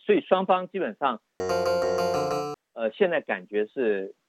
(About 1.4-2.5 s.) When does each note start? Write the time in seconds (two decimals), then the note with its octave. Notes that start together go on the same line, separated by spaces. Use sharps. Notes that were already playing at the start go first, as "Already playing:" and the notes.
Already playing: F#2
1.49 F3
1.66 F3
1.82 F#2
1.98 F3
2.14 D3
2.31 D3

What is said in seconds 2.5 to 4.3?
呃现在感觉是。